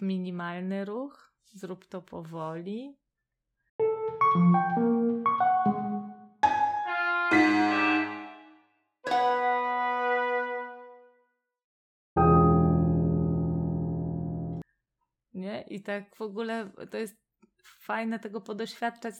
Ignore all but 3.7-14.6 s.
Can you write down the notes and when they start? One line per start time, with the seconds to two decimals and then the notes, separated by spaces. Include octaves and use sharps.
3.80 A4
4.21 C#6
4.35 F3
4.54 G5
4.77 A#3
5.26 C#6
5.40 F#5
5.66 G#3
6.43 G#5
6.86 F4
7.31 G#2 B6
7.69 D4 G4 E5
9.07 B3 B4 C#5 F#5
12.16 E1 C#2 G#4 G5 D#6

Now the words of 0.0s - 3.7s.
minimalny ruch, zrób to powoli,